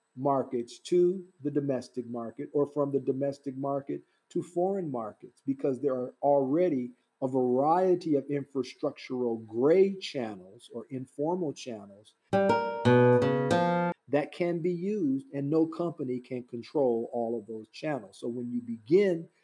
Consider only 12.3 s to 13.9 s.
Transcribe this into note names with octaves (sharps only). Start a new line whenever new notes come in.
G3
A#4
B2
C#3
F3